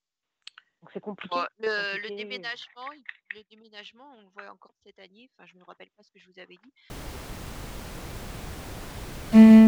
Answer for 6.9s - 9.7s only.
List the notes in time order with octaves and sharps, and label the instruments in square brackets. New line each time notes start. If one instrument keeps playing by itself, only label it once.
[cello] A3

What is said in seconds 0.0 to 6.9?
donc c'est compliqué. le, déménagement, le déménagement, on le voit encore cette année. Enfin, je me rappelle pas ce que je vous avais dit,